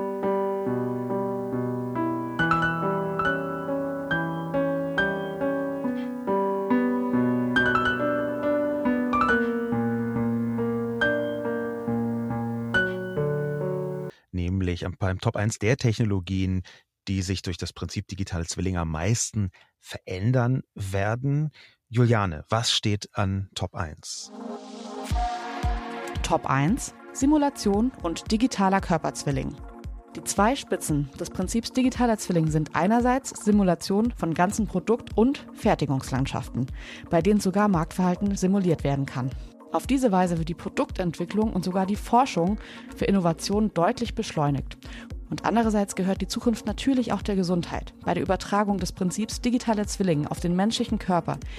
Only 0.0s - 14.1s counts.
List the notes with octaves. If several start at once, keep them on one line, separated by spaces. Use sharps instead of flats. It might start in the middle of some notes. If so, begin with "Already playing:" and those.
Already playing: G3 B3
G3
B2
G3
B2
E4
E3 F#6
E6
F#6
G3
E6
C#4 F#6
C#4
E3 G6
C#4
G3 G6
C#4
B3
G3
B3
B2
B2 G6
F#6
E6
F#6
D4
D4
B3
D6
E6
A#3 F#6
A#2
A#2
A#3
D4 G6
A#3
A#2
A#2
F#3 F#6
D3
F#3